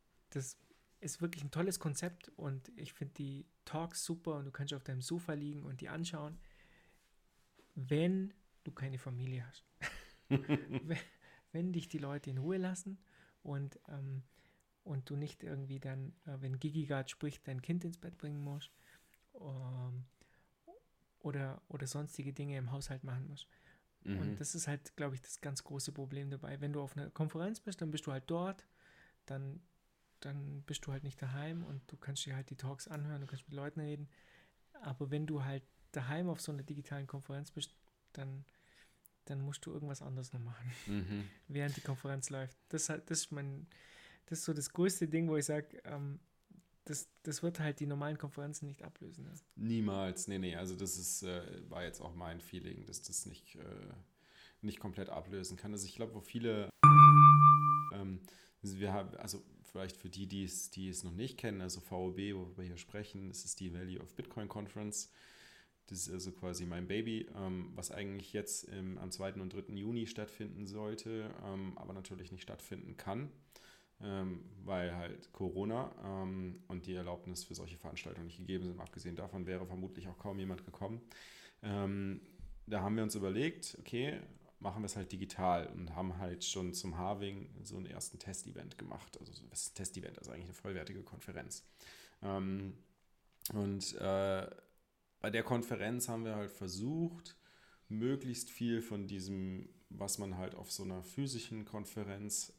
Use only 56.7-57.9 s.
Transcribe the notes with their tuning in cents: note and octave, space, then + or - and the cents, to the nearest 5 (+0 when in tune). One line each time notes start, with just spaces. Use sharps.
D3 +0 D6 +15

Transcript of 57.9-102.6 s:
ähm, wir haben, also vielleicht für die, die es, die es noch nicht kennen, also VOB, worüber wir hier sprechen, das ist die Value of Bitcoin Conference. Das ist also quasi mein Baby, ähm, was eigentlich jetzt im, am 2. und 3. Juni stattfinden sollte, ähm, aber natürlich nicht stattfinden kann, ähm, weil halt Corona ähm, und die Erlaubnis für solche Veranstaltungen nicht gegeben sind. Abgesehen davon wäre vermutlich auch kaum jemand gekommen. Ähm, da haben wir uns überlegt, okay, machen wir es halt digital und haben halt schon zum Harving so einen ersten Testevent gemacht. Also so- was ist ein Testevent? Also eigentlich eine vollwertige Konferenz. Ähm, und äh, bei der Konferenz haben wir halt versucht, möglichst viel von diesem, was man halt auf so einer physischen Konferenz